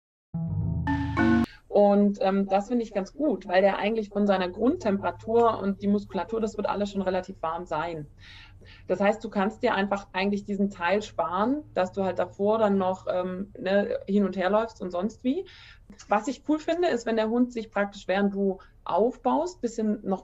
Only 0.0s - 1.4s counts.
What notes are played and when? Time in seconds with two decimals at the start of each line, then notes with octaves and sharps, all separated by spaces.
0.34 E3
0.47 G1 D#3
0.61 E2 A2 C3
0.87 C#4
1.17 A#3 C#4 E4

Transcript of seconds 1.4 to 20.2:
Und ähm, das finde ich ganz gut, weil der eigentlich von seiner Grundtemperatur und die Muskulatur, das wird alles schon relativ warm sein. Das heißt, du kannst dir einfach eigentlich diesen Teil sparen, dass du halt davor dann noch ähm, ne, hin und her läufst und sonst wie. Was ich cool finde, ist, wenn der Hund sich praktisch, während du aufbaust, bisschen noch